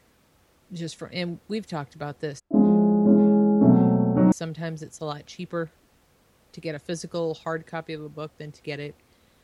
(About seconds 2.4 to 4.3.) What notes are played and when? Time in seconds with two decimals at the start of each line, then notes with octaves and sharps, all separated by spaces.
2.50 F3 G#3 C#4 E4
3.06 E3 G#3 C#4
3.61 B2 F#3 A3 C4
4.15 F#3 C4 D#4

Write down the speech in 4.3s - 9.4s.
Sometimes it's a lot cheaper to get a physical hard copy of a book than to get it,